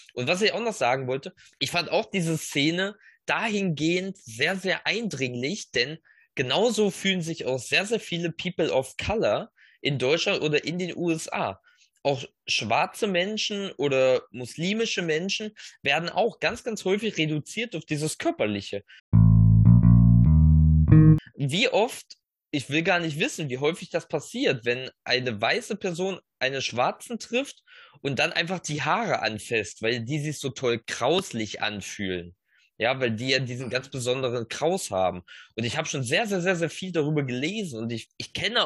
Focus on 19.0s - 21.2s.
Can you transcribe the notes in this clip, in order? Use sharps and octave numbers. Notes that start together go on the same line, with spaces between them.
A1
A#1
A#1
D#2
A1 D#3